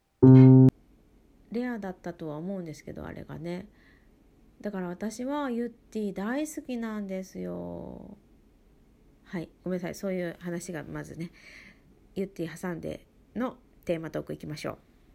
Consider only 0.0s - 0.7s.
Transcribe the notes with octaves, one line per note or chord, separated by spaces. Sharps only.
C3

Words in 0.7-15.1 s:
レアだったとは思うんですけどあれがね。だから私はユッティ大好きなんですよ。はいごめんなさいそういう話がまずねユッティ挟んでのテーマトークいきましょ